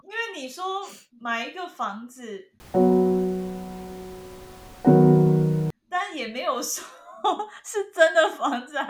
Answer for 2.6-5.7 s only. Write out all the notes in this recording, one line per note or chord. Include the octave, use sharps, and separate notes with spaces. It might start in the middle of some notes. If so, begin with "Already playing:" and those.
F#3 B3 F#4
D#3 F#3 B3 F#4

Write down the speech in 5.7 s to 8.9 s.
但也没有说是真的房子。